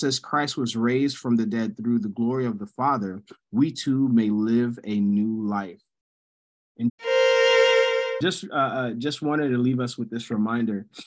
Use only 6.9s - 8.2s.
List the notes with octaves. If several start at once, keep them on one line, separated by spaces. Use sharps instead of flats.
A#4 C5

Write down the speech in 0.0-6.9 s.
as Christ was raised from the dead through the glory of the Father, we too may live a new life. And